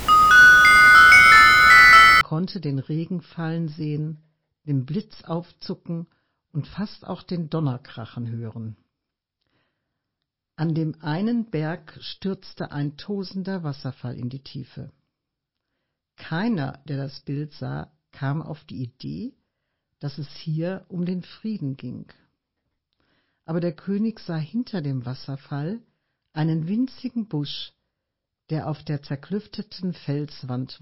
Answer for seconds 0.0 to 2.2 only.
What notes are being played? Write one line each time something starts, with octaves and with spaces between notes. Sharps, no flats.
D#6
F#6
C7
E6
C#7
A6
B6
E6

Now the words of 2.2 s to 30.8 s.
konnte den Regen fallen sehen, den Blitz aufzucken und fast auch den Donnerkrachen hören. An dem einen Berg stürzte ein tosender Wasserfall in die Tiefe. Keiner, der das Bild sah, kam auf die Idee, dass es hier um den Frieden ging. Aber der König sah hinter dem Wasserfall einen winzigen Busch, der auf der zerklüfteten Felswand